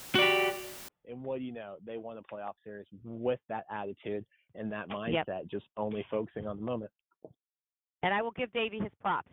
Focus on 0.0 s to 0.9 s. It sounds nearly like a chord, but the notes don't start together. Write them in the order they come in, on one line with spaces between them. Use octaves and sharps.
F#4 D5 G4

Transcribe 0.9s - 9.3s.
and what do you know they won a playoff series with that attitude and that mindset just only focusing on the moment And I will give Davey his props.